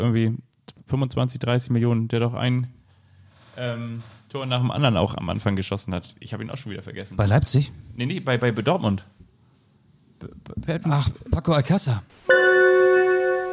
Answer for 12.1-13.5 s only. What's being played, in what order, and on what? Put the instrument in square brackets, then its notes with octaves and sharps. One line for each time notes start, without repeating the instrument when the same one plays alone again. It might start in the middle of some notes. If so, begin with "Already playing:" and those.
[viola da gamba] F#4 [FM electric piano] C5 F#6 A6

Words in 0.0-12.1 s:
irgendwie 25, 30 Millionen, der doch ein ähm, Tor nach dem anderen auch am Anfang geschossen hat. Ich habe ihn auch schon wieder vergessen. Bei Leipzig? nee, nee, bei, bei Dortmund. Ach, Paco Alcázar.